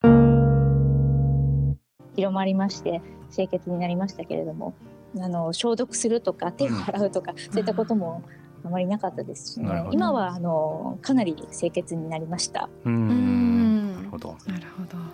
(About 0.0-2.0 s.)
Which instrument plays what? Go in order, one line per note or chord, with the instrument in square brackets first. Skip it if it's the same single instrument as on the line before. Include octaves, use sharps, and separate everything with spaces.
[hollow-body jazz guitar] C#2 A#3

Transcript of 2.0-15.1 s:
広まりまして、清潔になりましたけれども、あの、消毒するとか、手を洗うとか、そういったこともあまりなかったですしね。今は、あの、かなり清潔になりました。なるほど、なるほど。